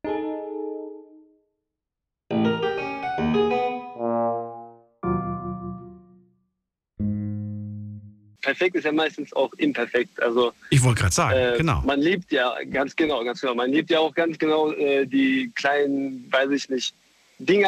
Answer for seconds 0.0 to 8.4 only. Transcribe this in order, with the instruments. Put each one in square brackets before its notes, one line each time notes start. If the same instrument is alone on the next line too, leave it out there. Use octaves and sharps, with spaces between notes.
[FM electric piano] D#4 G#4 A4
[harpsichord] A1
A#4
G4
C#4
F#5
D#2
G#4
B3
[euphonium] A#2
[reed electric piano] D#2 B2 F#3 F4 D6
[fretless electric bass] G#2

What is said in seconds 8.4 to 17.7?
perfekt ist ja meistens auch imperfekt. Also Ich wollte gerade sagen, äh, genau. man liebt ja ganz genau, ganz genau. Man liebt ja auch ganz genau äh, die kleinen, weiß ich nicht, Dinge